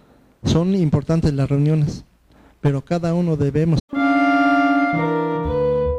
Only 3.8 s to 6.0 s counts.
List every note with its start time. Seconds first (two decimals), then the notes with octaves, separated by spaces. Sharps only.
3.93 C#4 D4 F5
4.93 E3 D4 A#4
5.45 D2 B4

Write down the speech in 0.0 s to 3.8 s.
Son importantes las reuniones, pero cada uno debemos